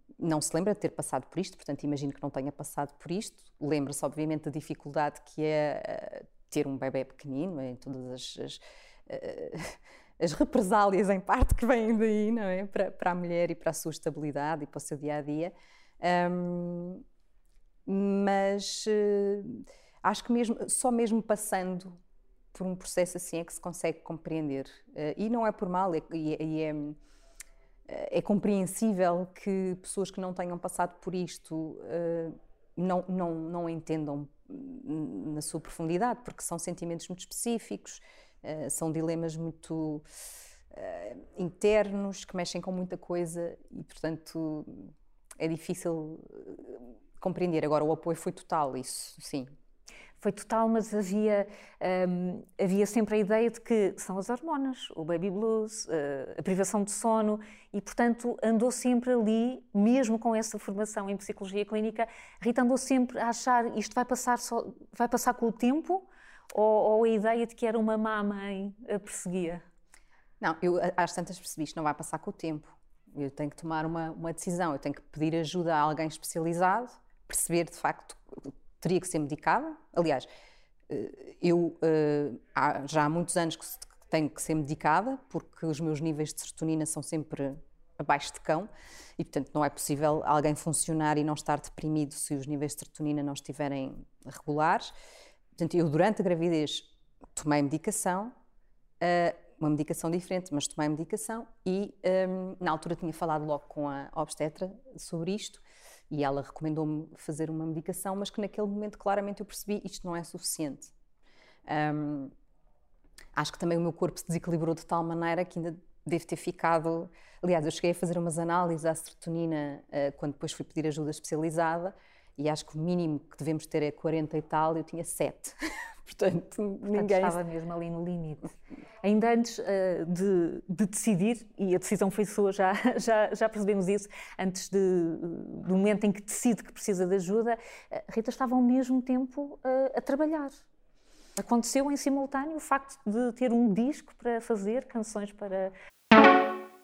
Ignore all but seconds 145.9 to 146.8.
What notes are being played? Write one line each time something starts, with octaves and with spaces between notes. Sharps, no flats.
A3
C#4
F#4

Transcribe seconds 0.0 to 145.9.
não se lembra de ter passado por isto, portanto, imagino que não tenha passado por isto. Lembra-se, obviamente, da dificuldade que é eh, ter um bebê pequenino, em todas as, as as represálias em parte que vêm daí, não é? Para, para a mulher e para a sua estabilidade e para o seu dia a dia. Um, mas uh, acho que mesmo, só mesmo passando por um processo assim é que se consegue compreender. Uh, e não é por mal, é, é, é, é, compreensível que pessoas que não tenham passado por isto uh, não, não, não entendam na sua profundidade, porque são sentimentos muito específicos, uh, são dilemas muito uh, internos, que mexem com muita coisa e, portanto, é difícil eh, compreender. Agora, o apoio foi total, isso, sim foi total, mas havia, um, havia sempre a ideia de que são as hormonas, o baby blues, a privação de sono, e portanto andou sempre ali, mesmo com essa formação em psicologia clínica, Rita andou sempre a achar isto vai passar, só, vai passar com o tempo, ou, ou a ideia de que era uma má mãe a perseguia? Não, eu às tantas percebi isto não vai passar com o tempo. Eu tenho que tomar uma, uma decisão, eu tenho que pedir ajuda a alguém especializado, perceber de facto teria que ser medicada. Aliás, eh, eu eh, já há muitos anos que tenho que ser medicada porque os meus níveis de serotonina são sempre abaixo de cão e, portanto, não é possível alguém funcionar e não estar deprimido se os níveis de serotonina não estiverem regulares. Portanto, eu durante a gravidez tomei medicação, eh, uma medicação diferente, mas tomei medicação e na altura tinha falado logo com a obstetra sobre isto e ela recomendou-me fazer uma medicação, mas que naquele momento claramente eu percebi isto não é suficiente. Um, acho que também o meu corpo se desequilibrou de tal maneira que ainda deve ter ficado. Aliás, eu cheguei a fazer umas análises à serotonina quando depois fui pedir ajuda especializada e acho que o mínimo que devemos ter é 40 e tal, eu tinha 7. Portanto, ninguém. estava mesmo ali no limite. Ainda antes uh, de, de, decidir, e a decisão foi sua, já, já, já percebemos isso, antes de, do momento em que decide que precisa de ajuda, uh, Rita estava ao mesmo tempo uh, a trabalhar. Aconteceu em simultâneo o facto de ter um disco para fazer, canções para,